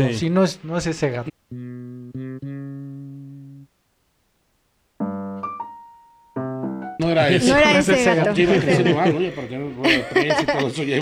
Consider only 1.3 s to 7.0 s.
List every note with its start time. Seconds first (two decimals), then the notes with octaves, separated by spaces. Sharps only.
1.51 B2
2.14 C3
2.42 C#3
5.00 G2
5.43 D6
5.60 A#5
6.36 C3
6.63 C2
6.82 F#5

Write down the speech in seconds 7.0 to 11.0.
No era. No ese ese gato. De prensa